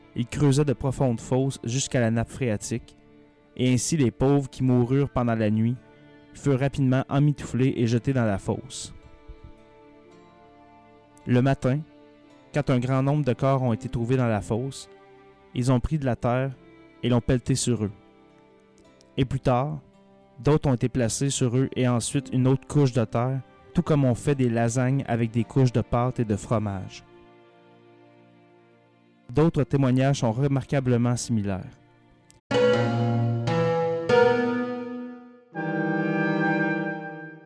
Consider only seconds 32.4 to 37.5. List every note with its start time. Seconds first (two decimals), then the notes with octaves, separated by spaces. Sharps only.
32.51 C#4 B4
32.73 A#2
33.47 E3
34.09 B3 A#4
35.54 D#3 E3 G3 G5